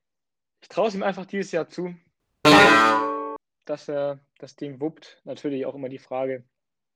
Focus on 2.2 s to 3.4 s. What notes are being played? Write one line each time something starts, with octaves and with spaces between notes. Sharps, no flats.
D3
G2
C#3
A2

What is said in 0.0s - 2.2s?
Ich traue es ihm einfach dieses Jahr zu,